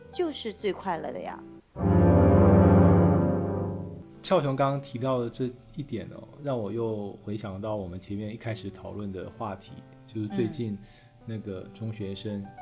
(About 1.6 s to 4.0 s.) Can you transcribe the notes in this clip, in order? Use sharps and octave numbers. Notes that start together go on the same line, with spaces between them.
G1 E2 G2 C#3 F3 G3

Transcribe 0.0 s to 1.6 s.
就是最快乐的呀。